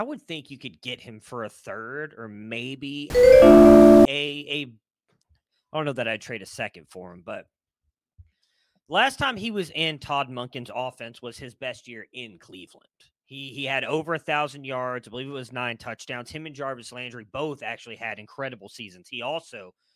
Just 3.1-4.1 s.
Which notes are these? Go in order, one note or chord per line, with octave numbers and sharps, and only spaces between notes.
B4
C5
D5
A3 D4 F4 E5
D5